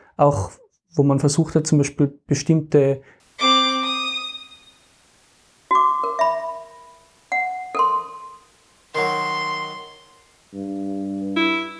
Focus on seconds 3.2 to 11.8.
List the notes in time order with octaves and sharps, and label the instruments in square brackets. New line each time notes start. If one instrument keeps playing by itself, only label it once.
[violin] C4 D6
D#6
[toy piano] F#4 D6
A#4
E5 B5
F#5
A4 A#4 C6
[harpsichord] D#3 F#3 [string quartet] C6
[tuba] G2
[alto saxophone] E4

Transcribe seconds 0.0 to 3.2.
auch, wo man versucht hat, zum Beispiel bestimmte